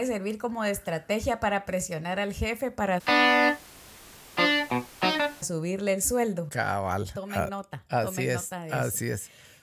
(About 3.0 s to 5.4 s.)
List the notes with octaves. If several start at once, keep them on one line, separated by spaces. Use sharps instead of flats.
B3 D4
F3 D4
B2
F#3 D#4
D4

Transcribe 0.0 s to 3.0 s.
servir como de estrategia para presionar al jefe para